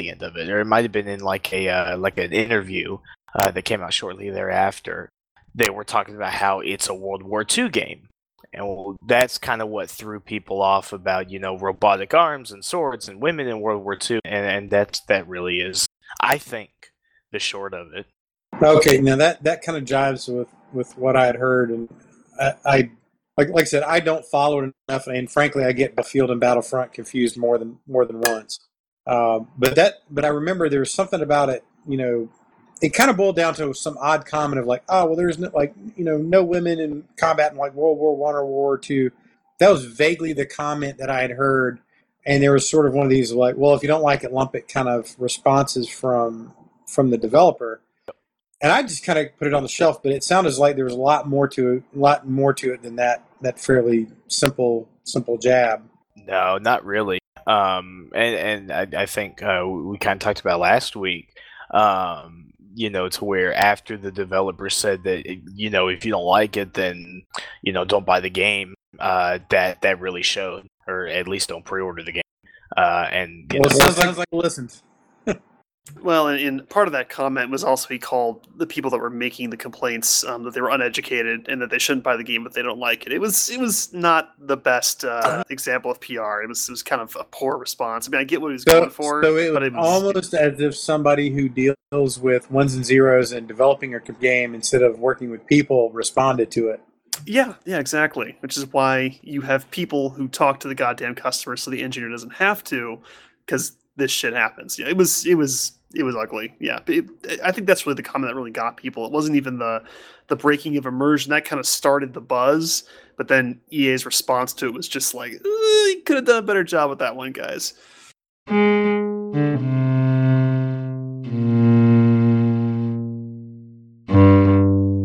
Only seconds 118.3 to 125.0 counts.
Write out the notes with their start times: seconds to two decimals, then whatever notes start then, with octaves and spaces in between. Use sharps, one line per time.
118.49 G#3
119.34 D3
119.61 C3
121.29 A#2
124.10 G2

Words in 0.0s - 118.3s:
the end of it, or it might have been in like a uh, like an interview uh, that came out shortly thereafter. They were talking about how it's a World War II game, and well, that's kind of what threw people off about you know robotic arms and swords and women in World War II, and and that's that really is, I think, the short of it. Okay, now that that kind of jives with with what I had heard, and I, I like like I said, I don't follow it enough, and frankly, I get Battlefield and Battlefront confused more than more than once. Uh, but that, but I remember there was something about it, you know, it kind of boiled down to some odd comment of like, oh well, there's no like you know no women in combat in like World War One or World War Two. That was vaguely the comment that I had heard, and there was sort of one of these like, well, if you don't like it, lump it kind of responses from from the developer. And I just kind of put it on the shelf, but it sounded like there was a lot more to it, a lot more to it than that that fairly simple simple jab. No, not really. Um, and and I, I think uh, we kind of talked about last week. Um, you know, to where after the developer said that, you know, if you don't like it, then, you know, don't buy the game. Uh, that that really showed, or at least don't pre-order the game. Uh, and well, sounds, sounds like listened. Well, and, and, part of that comment was also he called the people that were making the complaints um, that they were uneducated and that they shouldn't buy the game but they don't like it. It was it was not the best uh, example of PR. It was it was kind of a poor response. I mean, I get what he was so, going for, so it but it was almost as if somebody who deals with ones and zeros and developing a game instead of working with people responded to it. Yeah, yeah, exactly. Which is why you have people who talk to the goddamn customer, so the engineer doesn't have to, because this shit happens. Yeah, it was it was it was ugly. Yeah, it, I think that's really the comment that really got people. It wasn't even the the breaking of immersion that kind of started the buzz, but then EA's response to it was just like, you could have done a better job with that one, guys.